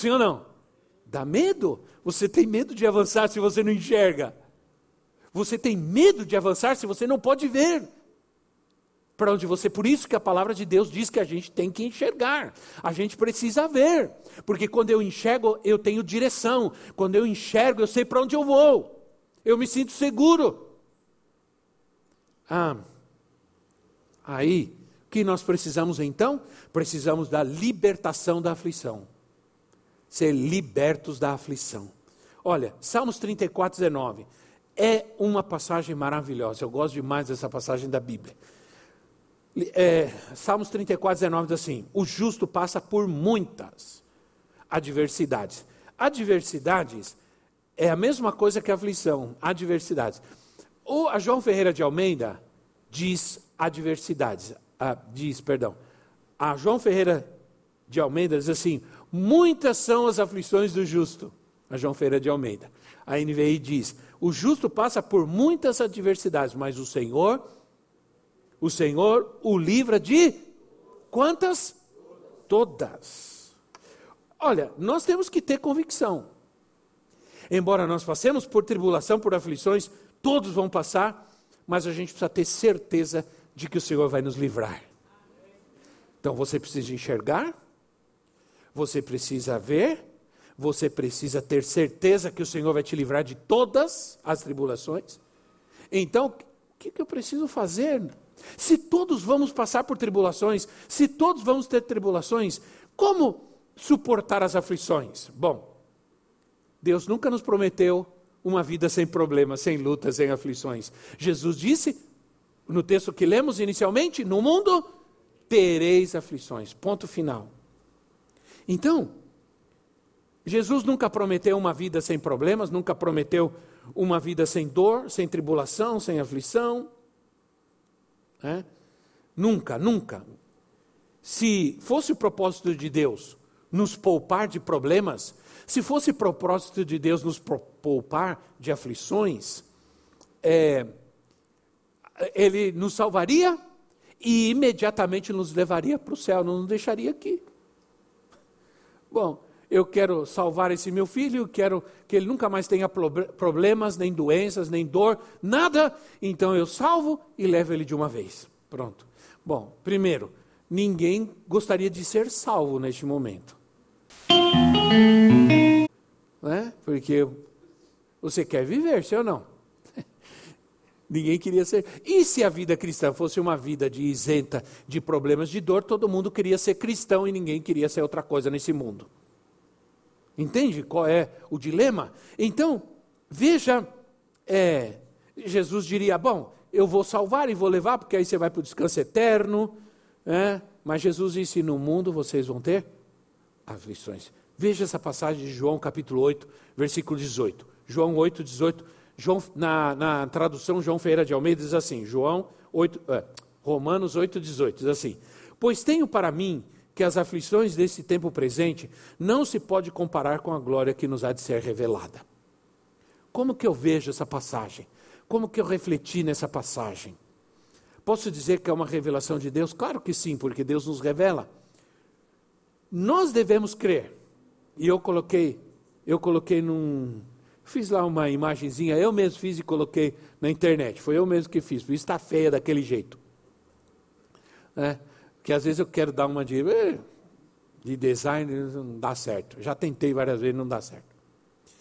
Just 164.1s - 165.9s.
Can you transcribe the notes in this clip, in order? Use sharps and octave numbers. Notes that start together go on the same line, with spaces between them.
F4
E2
G#4
A3
B2
D#4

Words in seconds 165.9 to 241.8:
Né? Porque você quer viver, sim ou não? Ninguém queria ser. E se a vida cristã fosse uma vida de isenta de problemas de dor, todo mundo queria ser cristão e ninguém queria ser outra coisa nesse mundo. Entende qual é o dilema? Então, veja, é, Jesus diria: Bom, eu vou salvar e vou levar, porque aí você vai para o descanso eterno. É, mas Jesus disse: No mundo vocês vão ter aflições. Veja essa passagem de João capítulo 8, versículo 18. João 8, 18 João, na, na tradução João Ferreira de Almeida diz assim, João 8, é, Romanos 8, 18, diz assim, Pois tenho para mim que as aflições desse tempo presente não se pode comparar com a glória que nos há de ser revelada. Como que eu vejo essa passagem? Como que eu refleti nessa passagem? Posso dizer que é uma revelação de Deus? Claro que sim, porque Deus nos revela. Nós devemos crer. E eu coloquei, eu coloquei num, Fiz lá uma imagenzinha, eu mesmo fiz e coloquei na internet. Foi eu mesmo que fiz, por isso está feia daquele jeito. É, que às vezes eu quero dar uma de, eh, de design, não dá certo. Já tentei várias vezes, não dá certo.